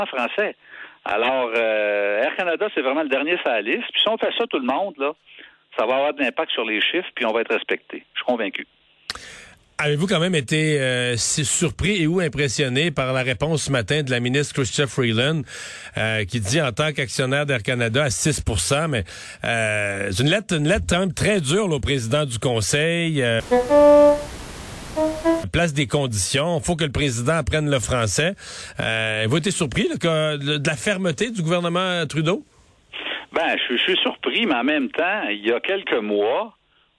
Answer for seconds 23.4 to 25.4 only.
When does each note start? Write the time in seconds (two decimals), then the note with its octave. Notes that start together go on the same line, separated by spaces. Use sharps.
23.52 B3
23.70 D4
24.97 D#4
25.25 E4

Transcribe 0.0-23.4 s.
en français. Alors, euh, Air Canada, c'est vraiment le dernier sur la liste. Puis si on fait ça, tout le monde, là, ça va avoir de l'impact sur les chiffres, puis on va être respecté. Je suis convaincu. Avez-vous quand même été euh, surpris et ou impressionné par la réponse ce matin de la ministre Chrystia Freeland euh, qui dit en tant qu'actionnaire d'Air Canada à 6% mais euh, c'est une lettre, une lettre quand même très dure au président du Conseil, euh,